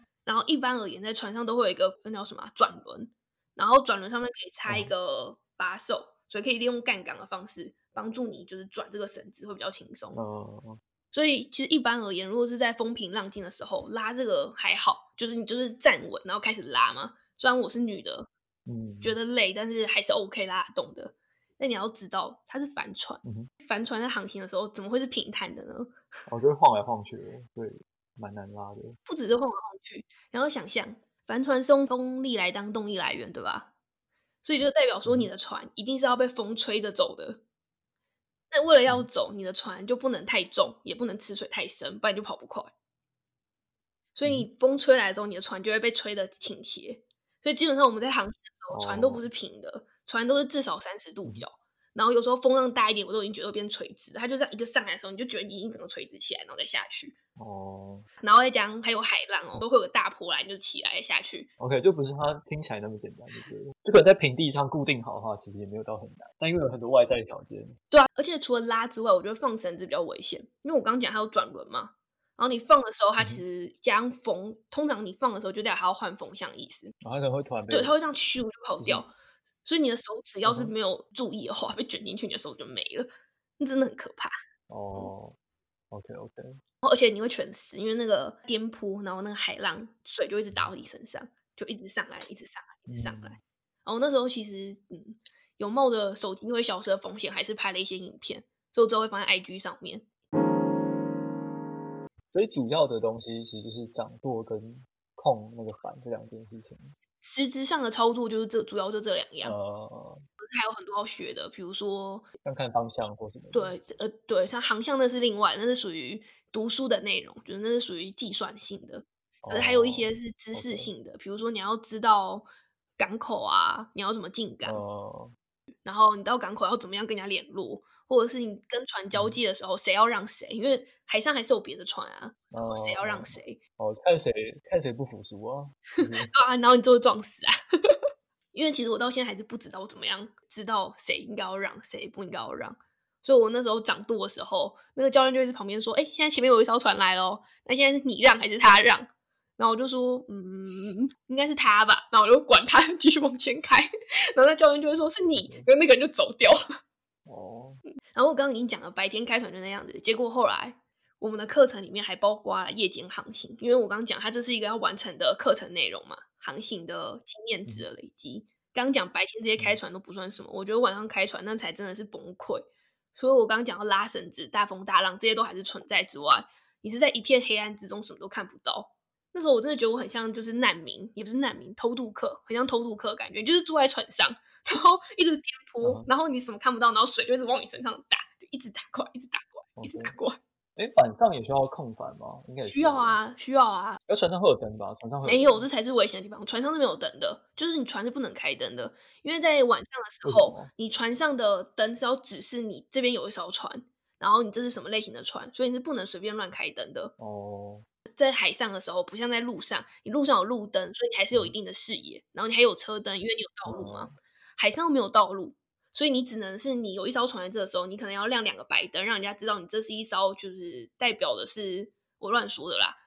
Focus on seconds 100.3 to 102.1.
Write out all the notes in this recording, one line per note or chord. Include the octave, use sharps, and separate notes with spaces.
D#3 F3 G#3 A#3 C#4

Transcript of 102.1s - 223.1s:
所以主要的东西其实就是掌舵跟控那个帆这两件事情。实质上的操作就是这，主要就这两样。呃，还有很多要学的，比如说看看方向或什么。对，呃，对，像航向那是另外，那是属于读书的内容，就是那是属于计算性的。可是还有一些是知识性的，比如说你要知道港口啊，你要怎么进港。然后你到港口要怎么样跟人家联络，或者是你跟船交际的时候，谁要让谁？因为海上还是有别的船啊，谁要让谁？哦，看谁看谁不服输啊！啊，然后你就会撞死啊！因为其实我到现在还是不知道怎么样知道谁应该要让，谁不应该要让。所以我那时候掌舵的时候，那个教练就在旁边说：“哎，现在前面有一艘船来喽，那现在是你让还是他让？”然后我就说，嗯，应该是他吧。然后我就管他 继续往前开。然后那教练就会说是你，然后那个人就走掉了。哦。然后我刚刚已经讲了，白天开船就那样子。结果后来我们的课程里面还包括了夜间航行，因为我刚刚讲它这是一个要完成的课程内容嘛，航行的经验值的累积。刚刚讲白天这些开船都不算什么，我觉得晚上开船那才真的是崩溃。所以我刚刚讲到拉绳子、大风大浪这些都还是存在之外，你是在一片黑暗之中，什么都看不到。那时候我真的觉得我很像就是难民，也不是难民，偷渡客，很像偷渡客感觉，就是住在船上，然后一直颠簸，然后你什么看不到，然后水就一直往你身上打，就一直打过来，一直打过来，一直打过来。哎，晚上也需要控帆吗？应该需要啊，需要啊。要船上会有灯吧？船上会没有，这才是危险的地方。船上是没有灯的，就是你船是不能开灯的，因为在晚上的时候，你船上的灯是要指示你这边有一艘船，然后你这是什么类型的船，所以你是不能随便乱开灯的。哦。在海上的时候，不像在路上，你路上有路灯，所以你还是有一定的视野。然后你还有车灯，因为你有道路嘛。海上没有道路，所以你只能是你有一艘船在这的时候，你可能要亮两个白灯，让人家知道你这是一艘，就是代表的是我乱说的啦。